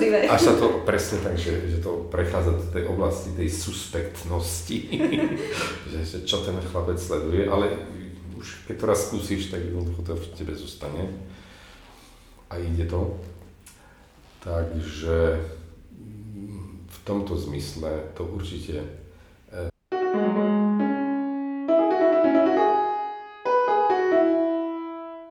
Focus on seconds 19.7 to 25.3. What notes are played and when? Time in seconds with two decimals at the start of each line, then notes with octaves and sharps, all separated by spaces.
19.92 F#4
20.02 F#4
20.14 G#3
20.24 F#3
20.35 G#3
20.79 C#4
21.68 E4
21.79 G#4
21.90 F#4
22.01 E4
22.12 E4
22.24 C#4
22.35 E4
22.46 F#4
22.57 G#4
23.45 B4
23.68 G#4
23.90 F#4
24.12 E4